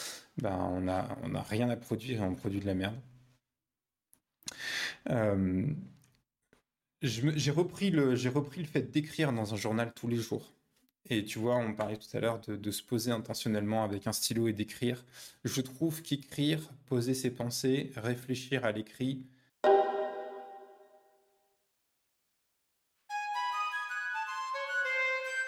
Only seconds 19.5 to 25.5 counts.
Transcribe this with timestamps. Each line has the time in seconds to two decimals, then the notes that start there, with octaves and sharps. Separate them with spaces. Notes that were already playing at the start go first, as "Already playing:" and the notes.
19.64 G4 B4 D#5
23.10 G#5
23.34 B5
23.53 D#6
23.72 G#6
23.89 F#6
24.14 A5
24.27 C6
24.54 C#5
24.68 F#6
24.84 C5
25.25 G6